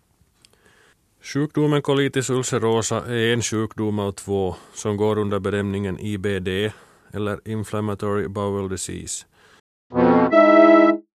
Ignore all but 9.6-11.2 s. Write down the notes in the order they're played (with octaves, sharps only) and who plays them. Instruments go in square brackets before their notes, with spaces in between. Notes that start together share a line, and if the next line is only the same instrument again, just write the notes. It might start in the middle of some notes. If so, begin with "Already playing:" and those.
[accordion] F2 B2
[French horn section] G#3 D#4 E4 [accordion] E5